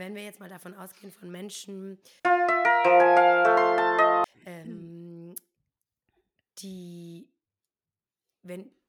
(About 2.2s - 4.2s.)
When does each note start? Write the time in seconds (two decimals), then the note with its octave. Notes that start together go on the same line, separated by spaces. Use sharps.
2.25 F4
2.48 E5
2.65 A#4
2.84 F3
3.00 G#5
3.17 F5
3.45 A3
3.57 C6
3.78 A5
3.98 D#5